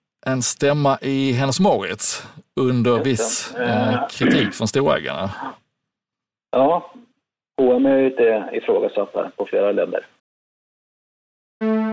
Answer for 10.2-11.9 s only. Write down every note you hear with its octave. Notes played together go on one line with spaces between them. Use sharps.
A3